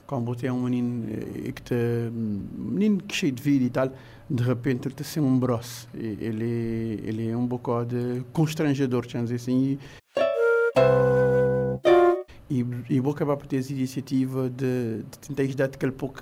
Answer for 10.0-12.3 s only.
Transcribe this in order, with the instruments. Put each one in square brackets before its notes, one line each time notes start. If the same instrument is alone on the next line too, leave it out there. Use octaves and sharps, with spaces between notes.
[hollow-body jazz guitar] C#5 D5 E5
[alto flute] A#4
[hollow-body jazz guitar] C2 C5 E5 [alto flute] B4
[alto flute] F4 [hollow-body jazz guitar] F#4 D5 D#5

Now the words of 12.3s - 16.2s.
e, e, e vou acabar por ter essa iniciativa de, de tentar ajudar aquele pouco